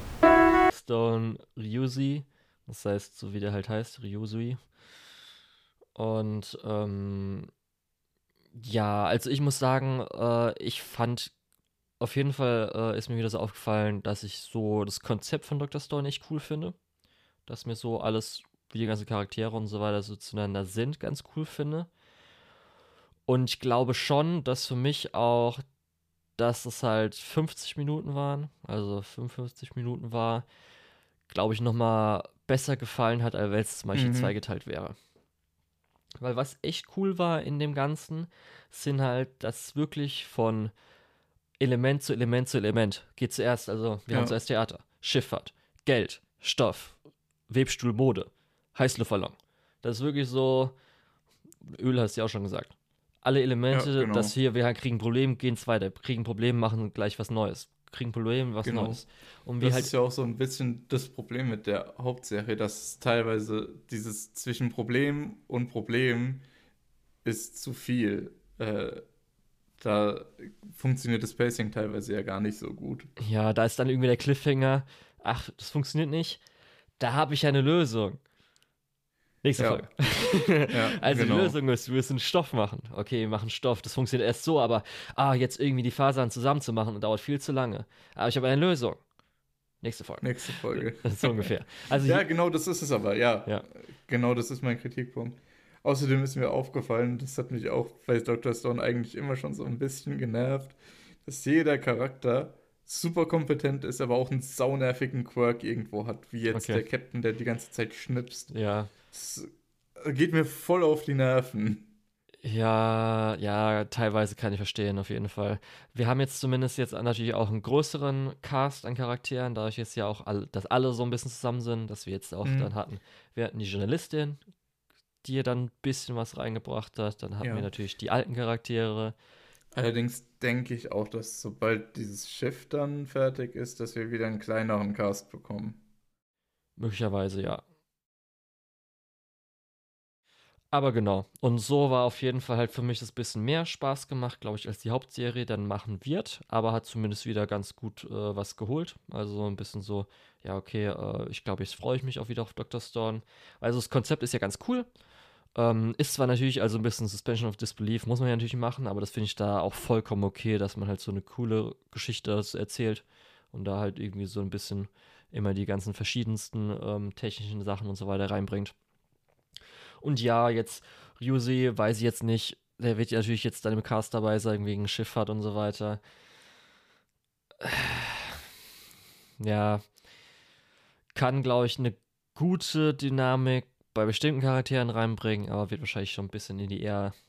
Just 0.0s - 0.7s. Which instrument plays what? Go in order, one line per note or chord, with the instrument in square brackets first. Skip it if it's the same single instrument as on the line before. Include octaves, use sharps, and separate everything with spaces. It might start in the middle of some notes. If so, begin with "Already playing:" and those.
[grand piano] E4 [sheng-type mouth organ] F#4
[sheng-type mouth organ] F#4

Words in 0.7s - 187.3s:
Stone Ryuzi. Das heißt, so wie der halt heißt, Ryusui. Und ähm, ja, also ich muss sagen, äh, ich fand auf jeden Fall äh, ist mir wieder so aufgefallen, dass ich so das Konzept von Dr. Stone echt cool finde. Dass mir so alles, wie die ganzen Charaktere und so weiter so zueinander sind, ganz cool finde. Und ich glaube schon, dass für mich auch, dass es halt 50 Minuten waren, also 55 Minuten war, glaube ich, nochmal besser gefallen hat, als wenn es zum Beispiel mhm. zweigeteilt wäre. Weil was echt cool war in dem Ganzen, sind halt, dass wirklich von Element zu Element zu Element geht zuerst, also wir ja. haben zuerst Theater, Schifffahrt, Geld, Stoff, Webstuhl, Mode, Heißluftballon. Das ist wirklich so, Öl hast du ja auch schon gesagt alle Elemente, ja, genau. dass hier, wir kriegen ein Problem, gehen es weiter, kriegen ein Problem, machen gleich was Neues, kriegen ein Problem, was genau. Neues. Und das halt ist ja auch so ein bisschen das Problem mit der Hauptserie, dass teilweise dieses zwischen Problem und Problem ist zu viel. Äh, da funktioniert das Pacing teilweise ja gar nicht so gut. Ja, da ist dann irgendwie der Cliffhanger, ach, das funktioniert nicht, da habe ich eine Lösung. Nächste ja. Folge. ja, also genau. die Lösung ist, wir müssen Stoff machen. Okay, wir machen Stoff. Das funktioniert erst so, aber ah, jetzt irgendwie die Fasern zusammenzumachen, dauert viel zu lange. Aber ich habe eine Lösung. Nächste Folge. Nächste Folge. Das ist so ungefähr. Also ja, genau das ist es aber, ja. ja. Genau das ist mein Kritikpunkt. Außerdem ist mir aufgefallen, das hat mich auch bei Dr. Stone eigentlich immer schon so ein bisschen genervt, dass jeder Charakter super kompetent ist, aber auch einen saunervigen Quirk irgendwo hat, wie jetzt okay. der Captain, der die ganze Zeit schnipst. Ja. Das geht mir voll auf die Nerven. Ja, ja, teilweise kann ich verstehen, auf jeden Fall. Wir haben jetzt zumindest jetzt natürlich auch einen größeren Cast an Charakteren, dadurch jetzt ja auch, all, dass alle so ein bisschen zusammen sind, dass wir jetzt auch mhm. dann hatten. Wir hatten die Journalistin, die dann ein bisschen was reingebracht hat. Dann hatten ja. wir natürlich die alten Charaktere. Allerdings denke ich auch, dass sobald dieses Schiff dann fertig ist, dass wir wieder einen kleineren Cast bekommen. Möglicherweise, ja. Aber genau. Und so war auf jeden Fall halt für mich das bisschen mehr Spaß gemacht, glaube ich, als die Hauptserie dann machen wird. Aber hat zumindest wieder ganz gut äh, was geholt. Also ein bisschen so, ja, okay, äh, ich glaube, jetzt freue ich mich auch wieder auf Dr. Stone. Also das Konzept ist ja ganz cool. Ähm, ist zwar natürlich also ein bisschen Suspension of Disbelief, muss man ja natürlich machen, aber das finde ich da auch vollkommen okay, dass man halt so eine coole Geschichte erzählt und da halt irgendwie so ein bisschen immer die ganzen verschiedensten ähm, technischen Sachen und so weiter reinbringt. Und ja, jetzt Ryusei weiß ich jetzt nicht, der wird ja natürlich jetzt dann im Cast dabei sein wegen Schifffahrt und so weiter. Ja, kann glaube ich eine gute Dynamik bei bestimmten Charakteren reinbringen, aber wird wahrscheinlich schon ein bisschen in die eher